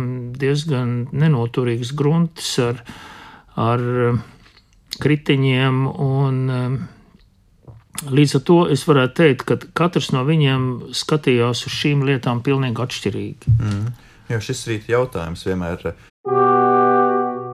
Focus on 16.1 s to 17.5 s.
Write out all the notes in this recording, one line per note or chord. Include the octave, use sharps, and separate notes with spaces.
B2 F#4 G4